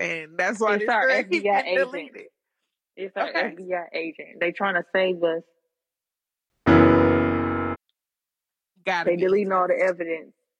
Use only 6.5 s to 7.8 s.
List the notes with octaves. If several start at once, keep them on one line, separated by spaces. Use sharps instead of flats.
F#1 F#2 E3 B3 E4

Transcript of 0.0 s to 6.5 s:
And that's why it's this our thread FBI agent. deleted. It's our okay. FBI agent. They trying to save us.